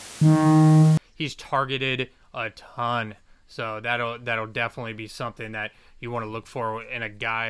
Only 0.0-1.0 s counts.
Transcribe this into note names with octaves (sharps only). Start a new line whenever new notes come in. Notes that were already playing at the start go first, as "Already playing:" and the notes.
D#3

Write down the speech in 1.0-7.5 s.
he's targeted a ton, so that'll that'll definitely be something that you want to look for in a guy